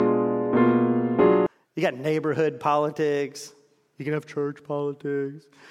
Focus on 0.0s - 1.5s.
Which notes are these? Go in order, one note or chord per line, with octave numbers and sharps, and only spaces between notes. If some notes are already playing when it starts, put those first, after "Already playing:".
Already playing: B2 G#3 D4 F4 G#4
B2 A#3 F4
F#3 D4 F4 G#4